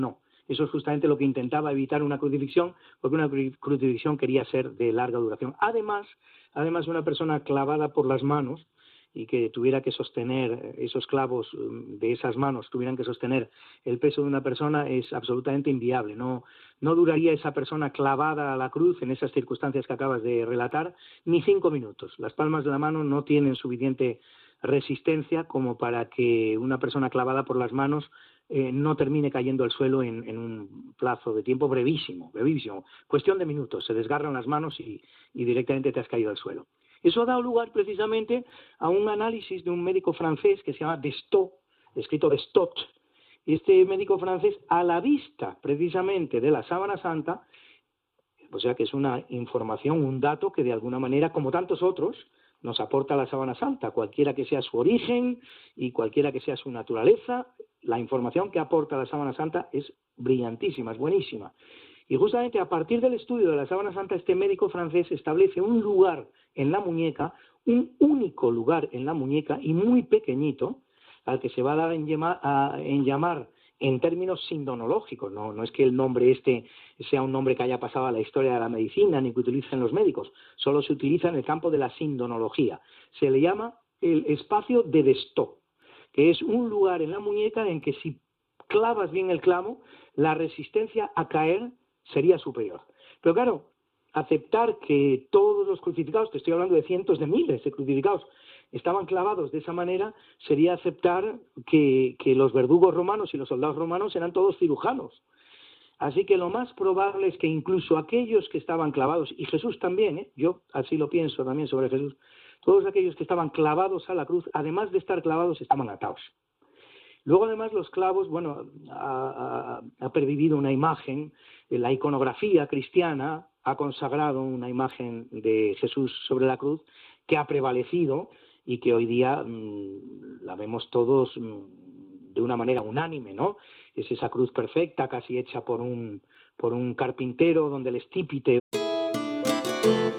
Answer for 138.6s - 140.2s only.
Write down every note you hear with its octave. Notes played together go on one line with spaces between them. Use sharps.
E4 G#4
D4
C4 D4 E4
F#4 G#4 D5
E2 C3 F3 A3 A4 B4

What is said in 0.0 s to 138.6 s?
no. Eso es justamente lo que intentaba evitar una crucifixión, porque una crucifixión quería ser de larga duración. Además, además una persona clavada por las manos y que tuviera que sostener esos clavos um, de esas manos, tuvieran que sostener el peso de una persona, es absolutamente inviable. No, no duraría esa persona clavada a la cruz en esas circunstancias que acabas de relatar ni cinco minutos. Las palmas de la mano no tienen suficiente resistencia como para que una persona clavada por las manos eh, no termine cayendo al suelo en, un plazo de tiempo brevísimo, brevísimo. Cuestión de minutos, se desgarran las manos y directamente te has caído al suelo. Eso ha dado lugar precisamente a un análisis de un médico francés que se llama Destot, escrito Destot. Este médico francés, a la vista precisamente de la sábana santa, o sea que es una información, un dato que de alguna manera, como tantos otros, nos aporta la sábana santa, cualquiera que sea su origen y cualquiera que sea su naturaleza, la información que aporta la sábana santa es brillantísima, es buenísima. Y justamente a partir del estudio de la sábana santa, este médico francés establece un lugar en la muñeca, un único lugar en la muñeca y muy pequeñito, al que se va a dar en llamar, en, términos sindonológicos, no, no es que el nombre este sea un nombre que haya pasado a la historia de la medicina ni que utilicen los médicos, solo se utiliza en el campo de la sindonología. Se le llama el espacio de Desto, que es un lugar en la muñeca en que si clavas bien el clavo, la resistencia a caer sería superior. Pero claro, aceptar que todos los crucificados, te estoy hablando de cientos de miles de crucificados, estaban clavados de esa manera, sería aceptar que, los verdugos romanos y los soldados romanos eran todos cirujanos. Así que lo más probable es que incluso aquellos que estaban clavados, y Jesús también, ¿eh? yo así lo pienso también sobre Jesús, todos aquellos que estaban clavados a la cruz, además de estar clavados, estaban atados. Luego, además, los clavos, bueno, ha, pervivido una imagen, la iconografía cristiana ha consagrado una imagen de Jesús sobre la cruz que ha prevalecido y que hoy día mm, la vemos todos mm, de una manera unánime, ¿no? Es esa cruz perfecta, casi hecha por un, por un carpintero, donde el estípite